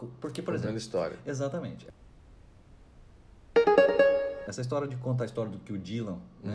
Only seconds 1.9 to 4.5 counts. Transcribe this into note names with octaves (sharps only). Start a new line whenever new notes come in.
A#4
G#4
C#5
A#4
C#5